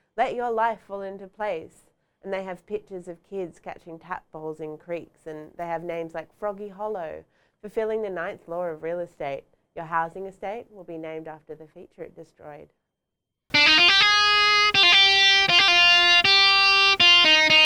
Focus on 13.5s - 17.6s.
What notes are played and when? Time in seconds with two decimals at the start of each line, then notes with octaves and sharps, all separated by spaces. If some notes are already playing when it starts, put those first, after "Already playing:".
13.55 D4
13.66 D#4
13.78 F4
13.88 G4
14.01 G#4
14.75 G4
14.83 F4
14.92 G4
15.49 F4
15.59 G4
15.68 F4
16.25 G4
17.00 F4
17.24 D#4
17.50 D#4